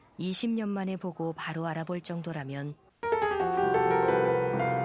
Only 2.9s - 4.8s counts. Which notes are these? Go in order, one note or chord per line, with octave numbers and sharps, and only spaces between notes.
A#4
A4
G#4
G4
F3 F#4
G4
C2
A4
F3 A#4
C5
C2 B4
B4
C2
C2
F5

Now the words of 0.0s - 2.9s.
20년 만에 보고 바로 알아볼 정도라면